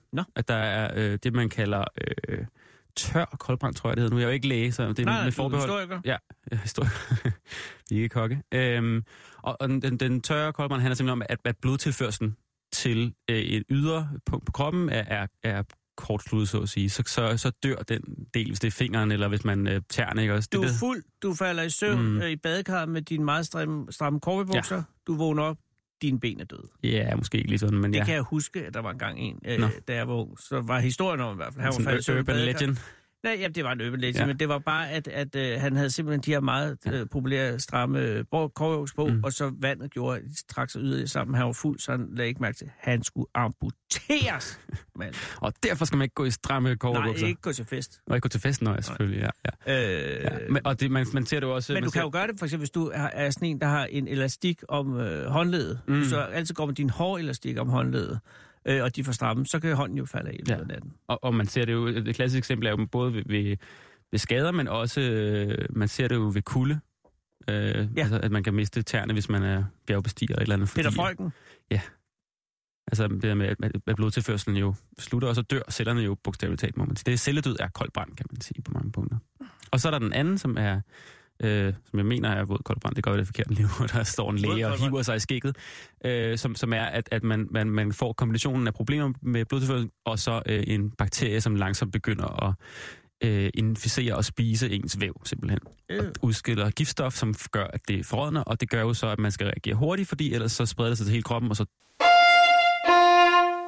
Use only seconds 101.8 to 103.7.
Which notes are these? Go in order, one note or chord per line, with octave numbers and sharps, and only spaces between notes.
F5
F4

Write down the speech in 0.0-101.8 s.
Nå. At der er øh, det, man kalder øh, tør koldbrand, tror jeg, det hedder. Nu er jeg jo ikke læge, så det er Nej, med forbehold. historiker. Ja, ja historiker. Vi er ikke kokke. Øhm, og og den, den tørre koldbrand handler simpelthen om, at, at blodtilførslen til øh, et ydre punkt på kroppen er, er, er kortsluttet, så at sige. Så, så, så dør den del, hvis det er fingeren, eller hvis man øh, tæerne, ikke også? Du er fuld, du falder i søvn Mm. mm. i badekarret med dine meget stramme, stramme korpebukser. Ja. Du vågner op. dine ben er døde. Ja, måske ikke lige sådan, men Det ja. kan jeg huske, at der var engang en, øh, Nå. da jeg var ung. Så var historien om i hvert fald. Han var Sådan faldet i urban legend. Nej, ja, det var en legend, ja. Men det var bare, at, at øh, han havde simpelthen de her meget øh, populære, stramme korvøvs på, mm. Og så vandet gjorde, at de trak sig yderligere sammen. Han var fuld, så han lagde ikke mærke til, at han skulle amputeres, mand. Og derfor skal man ikke gå i stramme Nej, kårebukser. ikke gå til fest. Og ikke gå til festen, nej, selvfølgelig, ja. ja. Øh, ja. Men, og det, man, man ser det jo også... Men du kan ser, jo gøre det, for eksempel, hvis du er- sådan en, der har en elastik om øh, håndledet. Mm. Så altid går med din hårelastik om håndledet, øh, og de får stramme, så kan hånden jo falde af i løbet Ja. af natten. Og, og man ser det jo... Et klassisk eksempel er jo både ved, ved, ved skader, men også... Øh, man ser det jo ved kulde. Øh, ja. Altså, at man kan miste tæerne, hvis man er bjergbestiger eller et eller andet. Peter Freuchen, Altså det der med, at, at blodtilførselen jo slutter, og så dør cellerne jo bogstaveligt talt, må man sige. Det er celledød er kold brand, kan man sige, på mange punkter. Og så er der den anden, som er, øh, som jeg mener er våd kold brand. Det gør det forkerte liv, hvor der står en læge og hiver sig i skægget. Øh, som, som er, at, at man, man, man får kombinationen af problemer med blodtilførsel, og så øh, en bakterie, som langsomt begynder at øh, inficere og spise ens væv, simpelthen. øh, Og udskiller giftstof, som gør, at det forrådner, og det gør jo så, at man skal reagere hurtigt, fordi ellers så spreder det sig til hele kroppen, og så